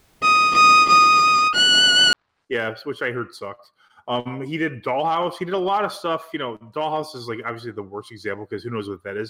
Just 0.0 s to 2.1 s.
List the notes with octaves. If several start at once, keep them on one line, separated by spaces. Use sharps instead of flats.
D#6
D#6
D#6
F#6